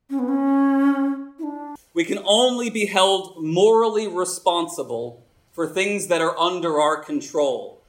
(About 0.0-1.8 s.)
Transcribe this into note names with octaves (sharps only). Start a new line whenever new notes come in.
C#4
B3
C#4
E4
D4